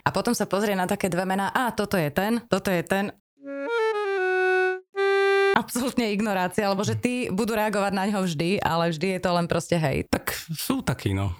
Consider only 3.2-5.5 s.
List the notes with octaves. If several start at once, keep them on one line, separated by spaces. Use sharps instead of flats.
C#4
A#4
A4
G#4
G4
F#4
G4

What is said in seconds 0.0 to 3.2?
A potom sa pozrie na také dve mená, a toto je ten, toto je ten,